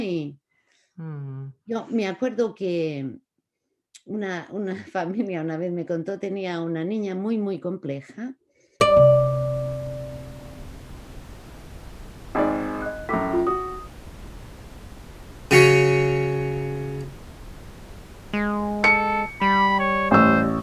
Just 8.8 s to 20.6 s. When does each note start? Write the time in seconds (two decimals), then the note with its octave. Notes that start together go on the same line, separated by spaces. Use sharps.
8.81 D5
8.97 C3
12.35 G#1 G#2 D5
12.82 D#5 F#6
13.09 F#2 A2 D6 B6
13.33 F4
13.47 F#4 D#6
15.51 C#3 F#3 C#4
18.33 G#3
18.84 A4 C#7
19.42 G3 B5
19.79 C#5
20.11 A1 C5 E6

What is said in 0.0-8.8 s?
Y, Mm. Yo me acuerdo que una, familia una vez me contó, tenía una niña muy, muy compleja